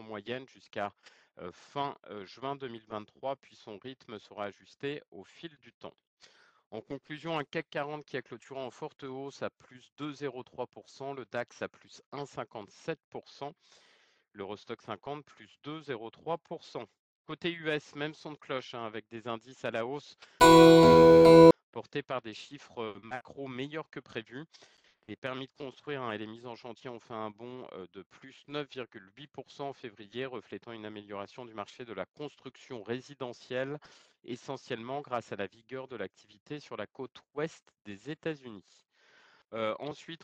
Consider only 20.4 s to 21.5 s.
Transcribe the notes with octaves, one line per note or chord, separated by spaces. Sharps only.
E3 F#4 B4
E2
E3